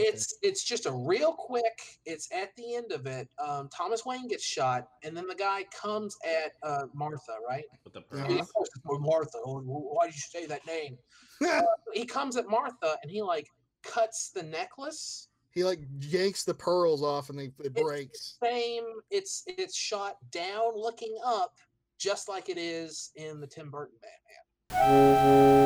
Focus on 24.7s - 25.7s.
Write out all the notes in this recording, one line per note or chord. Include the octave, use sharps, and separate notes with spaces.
F#5
C#3 E5 G5
C#3